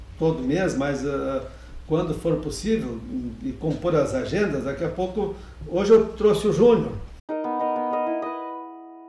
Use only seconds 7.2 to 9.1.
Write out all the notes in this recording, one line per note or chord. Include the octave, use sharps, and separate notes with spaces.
D#4 A#4 D#5
B3
D#4 A#4 D#5
B3
D#4 A#4 D#5
E4
B4 D#5